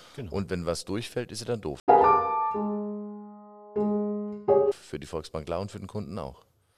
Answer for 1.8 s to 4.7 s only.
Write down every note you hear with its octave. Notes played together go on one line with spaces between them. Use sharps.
G4 G#4 A#4 B4 F5 G#5
A5 D6
G#3
G#3
G4 G#4 C#5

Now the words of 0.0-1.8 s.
Genau. Und wenn was durchfällt, ist er dann doof.